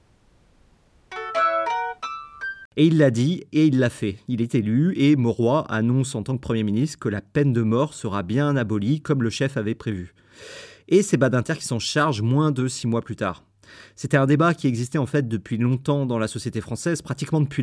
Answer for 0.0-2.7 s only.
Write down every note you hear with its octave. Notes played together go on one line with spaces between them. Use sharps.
F#4 A4
E4 C#5 E5 F#6
A#4 F#5
D6 E6
G6